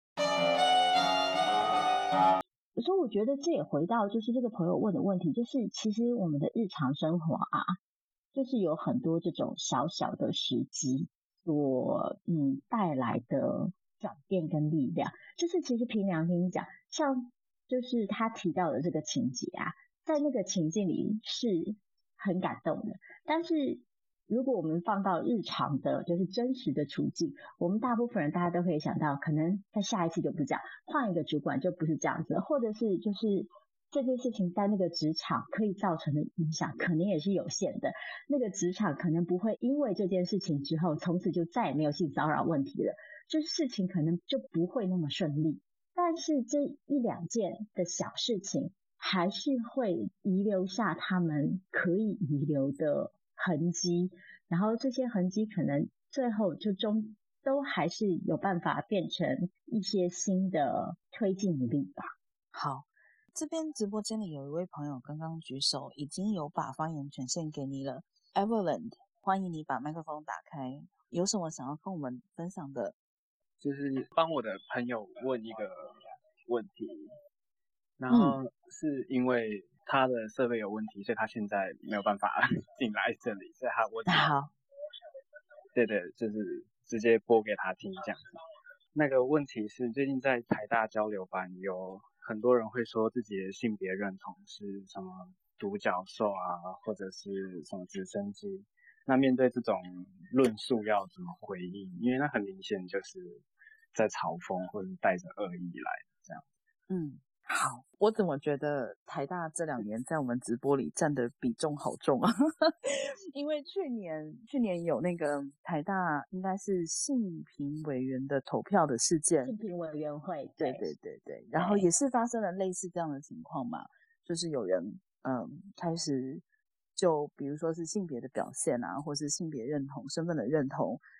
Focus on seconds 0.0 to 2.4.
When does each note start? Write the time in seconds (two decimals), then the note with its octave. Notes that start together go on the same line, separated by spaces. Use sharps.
0.17 F#2 D5
0.36 F2
0.56 F#5
0.95 F#2 F5
1.34 G2 F#5
1.46 G#2
1.60 A2
1.73 G2 F#5
2.12 F#2